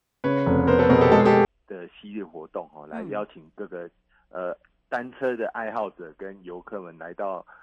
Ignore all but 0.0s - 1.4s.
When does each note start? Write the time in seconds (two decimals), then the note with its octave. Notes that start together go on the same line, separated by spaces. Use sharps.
0.24 C#3 B4 C#5
0.46 F1
0.67 B3 A#4 C5
0.79 A4 B4
0.89 B2 G#4 A#4
1.01 G4 A4
1.12 G#3 A4
1.19 G#4
1.25 G4 A4